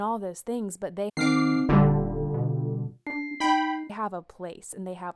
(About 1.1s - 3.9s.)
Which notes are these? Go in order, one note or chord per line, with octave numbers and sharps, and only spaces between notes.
D#3 C4 D#4 D6 F6 C7
D#1 D3 G3 F4
B2
D4 C7
D#4 G5 B5